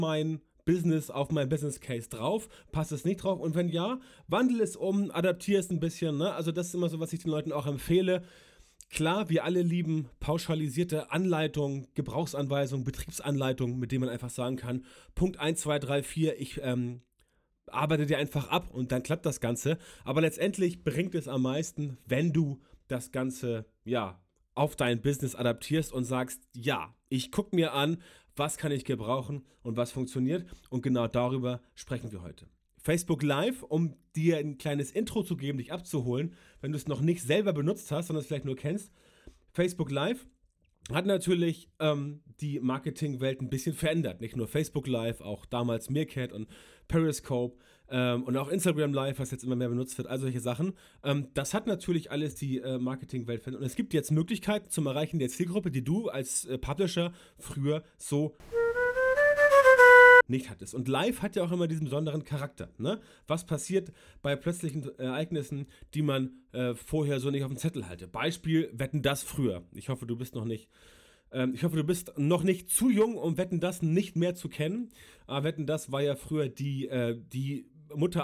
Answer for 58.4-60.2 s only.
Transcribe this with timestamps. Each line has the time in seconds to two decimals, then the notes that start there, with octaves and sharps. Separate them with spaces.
58.53 A#4
58.74 B4
58.94 C5
59.16 D5
59.36 D5
59.50 C#5
59.64 C5
59.77 B4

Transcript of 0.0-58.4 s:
mein Business auf mein Business Case drauf? Passt es nicht drauf? Und wenn ja, wandel es um, adaptiere es ein bisschen. Ne? Also das ist immer so, was ich den Leuten auch empfehle. Klar, wir alle lieben pauschalisierte Anleitungen, Gebrauchsanweisungen, Betriebsanleitungen, mit denen man einfach sagen kann, Punkt 1, 2, 3, 4, ich ähm, arbeite dir einfach ab und dann klappt das Ganze. Aber letztendlich bringt es am meisten, wenn du das Ganze, ja, auf dein Business adaptierst und sagst, ja, ich gucke mir an, was kann ich gebrauchen und was funktioniert. Und genau darüber sprechen wir heute. Facebook Live, um dir ein kleines Intro zu geben, dich abzuholen, wenn du es noch nicht selber benutzt hast, sondern es vielleicht nur kennst. Facebook Live hat natürlich ähm, die Marketingwelt ein bisschen verändert. Nicht nur Facebook Live, auch damals Meerkat und Periscope ähm, und auch Instagram Live, was jetzt immer mehr benutzt wird, all solche Sachen. Ähm, das hat natürlich alles die äh, Marketingwelt verändert. Und es gibt jetzt Möglichkeiten zum Erreichen der Zielgruppe, die du als äh, Publisher früher so